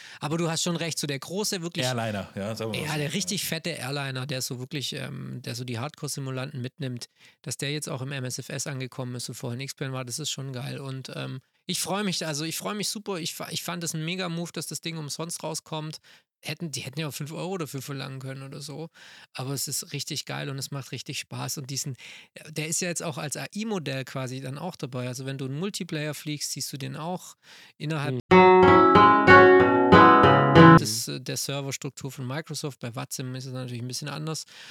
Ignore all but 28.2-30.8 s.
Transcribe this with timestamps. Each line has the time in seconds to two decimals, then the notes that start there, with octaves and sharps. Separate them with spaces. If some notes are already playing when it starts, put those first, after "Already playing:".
28.31 F#3
28.63 C#4
28.68 E4
28.95 G#3
29.27 C#4 F#4 C#5
29.60 B2
29.92 G#3 B3 E4
30.23 C#3
30.55 E3 G#3 E4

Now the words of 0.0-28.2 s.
Aber du hast schon recht, so der große, wirklich. Airliner, ja, sagen wir mal. Ja, der richtig fette Airliner, der so wirklich, ähm, der so die Hardcore-Simulanten mitnimmt, dass der jetzt auch im MSFS angekommen ist und vorhin X-Plane war, das ist schon geil. Und ähm, ich freue mich, also ich freue mich super. Ich, ich fand es ein mega Move, dass das Ding umsonst rauskommt hätten, die hätten ja auch 5 Euro dafür verlangen können oder so. Aber es ist richtig geil und es macht richtig Spaß. Und diesen, der ist ja jetzt auch als AI-Modell quasi dann auch dabei. Also wenn du einen Multiplayer fliegst, siehst du den auch innerhalb mhm.